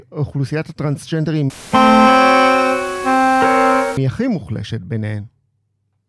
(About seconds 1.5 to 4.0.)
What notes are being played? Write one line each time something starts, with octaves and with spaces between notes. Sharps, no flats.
A3 C4 C6
F#4 C#5 B5
C4
A#4 C#5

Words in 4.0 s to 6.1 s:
היא הכי מוחלשת ביניהן.